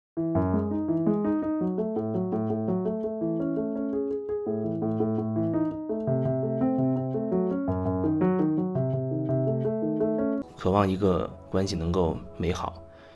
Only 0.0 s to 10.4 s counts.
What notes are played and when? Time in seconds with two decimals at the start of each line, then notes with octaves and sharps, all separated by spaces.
0.17 E3
0.35 F#2
0.53 G#3
0.71 D#4
0.88 E3
1.06 G#3
1.24 D#4
1.42 D#4
1.61 F#3
1.78 A3
1.96 A2
2.14 F#3
2.32 A2
2.50 A2
2.68 F#3
2.85 A3
3.04 A3
3.21 E3
3.40 C#4
3.57 A3
3.75 C#4
3.93 G#4
4.11 G#4
4.29 G#4
4.46 A2
4.64 E3
4.82 A2
5.00 A2
5.18 A2
5.36 E3
5.53 D#4
5.71 D#4
5.89 A3
6.07 C3
6.25 C3
6.43 A3
6.61 C4
6.78 C3
6.96 C4
7.14 A3
7.32 F#3
7.51 C#4
7.68 F#2
7.85 F#2
8.04 D#3
8.21 F#3
8.39 D#3
8.57 F#3
8.75 C3
8.93 C3
9.11 D#3
9.29 C3
9.47 A3
9.65 A3
9.82 D#3
10.00 A3
10.18 C#4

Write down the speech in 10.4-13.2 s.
渴望一个关系能够美好。